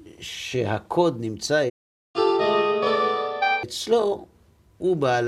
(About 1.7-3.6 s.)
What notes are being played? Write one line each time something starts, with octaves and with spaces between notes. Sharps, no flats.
F4 G4 A4
G#3 A3 D#5
B3 A4 D5
G5